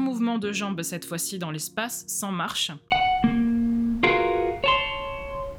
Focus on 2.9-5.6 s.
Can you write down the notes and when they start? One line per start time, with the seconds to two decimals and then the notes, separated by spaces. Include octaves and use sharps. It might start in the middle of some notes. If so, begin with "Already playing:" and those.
2.92 F#5
3.24 A#3
4.03 F4 F#4 G#4 A#4 B4 F5
4.64 C#5 A5 C6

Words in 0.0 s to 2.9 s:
mouvement de jambes cette fois-ci dans l'espace, sans marche,